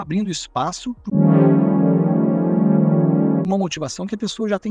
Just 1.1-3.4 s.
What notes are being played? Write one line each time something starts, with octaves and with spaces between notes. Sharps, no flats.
D#3 F3 G3 A3 C#4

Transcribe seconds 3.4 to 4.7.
uma motivação que a pessoa já tem